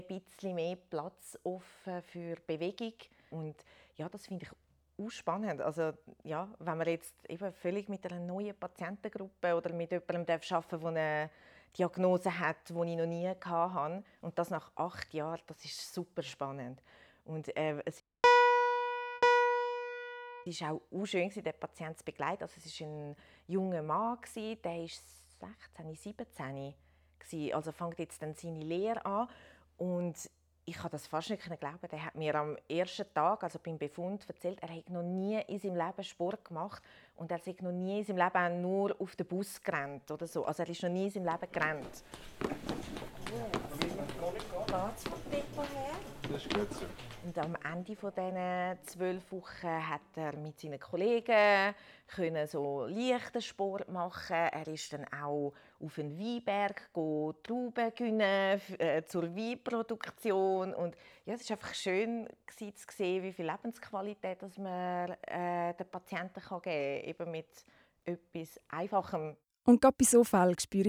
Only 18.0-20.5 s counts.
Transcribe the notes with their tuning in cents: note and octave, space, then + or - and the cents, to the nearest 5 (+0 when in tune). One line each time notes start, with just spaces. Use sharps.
B4 -30
B4 -35